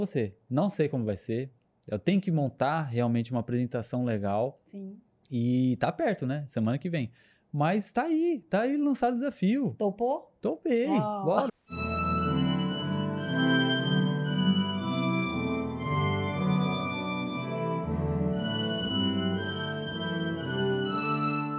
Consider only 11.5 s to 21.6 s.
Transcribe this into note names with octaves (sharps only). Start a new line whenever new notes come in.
E2 B2 F#3 A3 E6
D3 F#3 C4 E4 F#6
G2 D3 A3 E4
C3 E3 A3 C4 E4 G6
D3 F#3 B3
G2 F#3 B3 E4 F#6
C3 F#3 B3 E4 D6
E2 B2 A3 C4
G2 D3 A3 D4 C6
F#2 D3 F#3 B3 D6
B2 F#3 B3 D4
C3 E3 A3 E4
E2 D3 F#3 A3 D4
A2 E3 A3 F#6
G2 F#3 C4 E4
D3 A3 E4 G6
F#2 E3 A3 E4 G6
C3 G3 D4 F#6
D3 A3 D4 E6